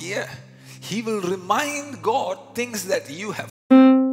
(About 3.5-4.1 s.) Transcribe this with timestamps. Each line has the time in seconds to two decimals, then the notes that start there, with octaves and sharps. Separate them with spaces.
3.71 C4